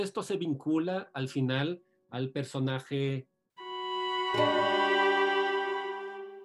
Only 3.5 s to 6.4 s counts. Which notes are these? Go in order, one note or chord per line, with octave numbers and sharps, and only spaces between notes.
F#4 B5
G#3 D4 G4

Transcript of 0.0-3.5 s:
esto se vincula al final al personaje